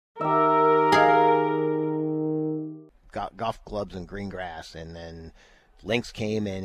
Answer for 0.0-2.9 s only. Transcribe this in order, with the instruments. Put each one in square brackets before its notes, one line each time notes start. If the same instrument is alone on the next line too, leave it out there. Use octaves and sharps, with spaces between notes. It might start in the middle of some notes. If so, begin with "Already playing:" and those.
[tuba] D#3 [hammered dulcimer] G4 E5 [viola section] A#4
[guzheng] G#4 F5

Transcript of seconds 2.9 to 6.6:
golf clubs and green grass, and then Lynx came in.